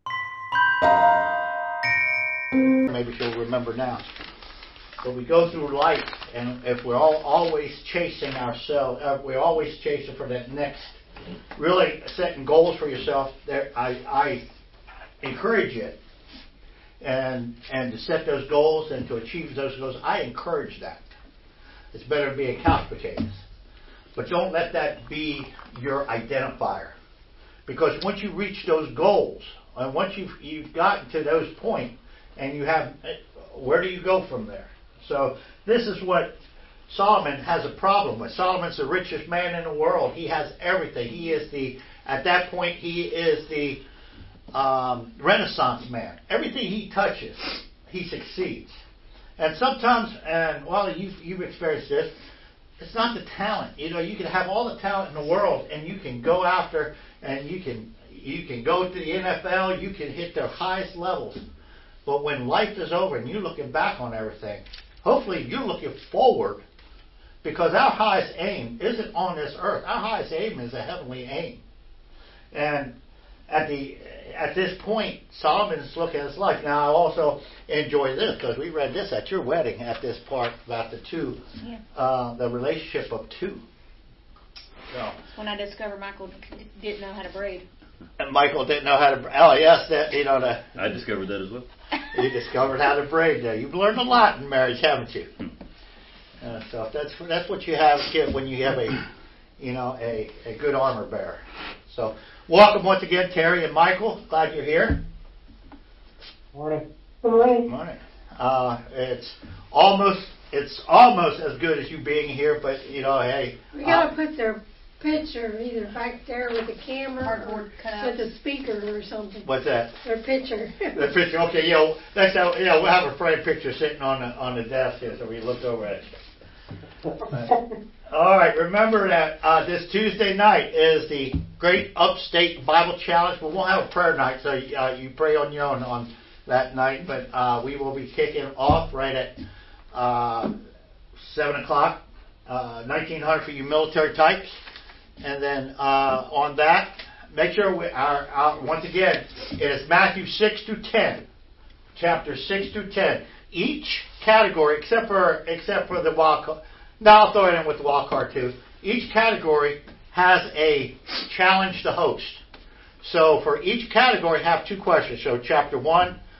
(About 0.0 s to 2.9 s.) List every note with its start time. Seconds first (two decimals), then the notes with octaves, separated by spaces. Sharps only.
0.06 C6 B6
0.52 B5 C6 G6
0.82 D#5 F5 A#5
1.83 A#6 C#7 D7
2.52 C4